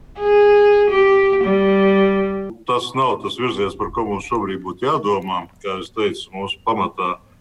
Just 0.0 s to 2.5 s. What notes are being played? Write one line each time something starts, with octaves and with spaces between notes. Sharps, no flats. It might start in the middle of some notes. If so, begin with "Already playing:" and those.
G#4
G4
G3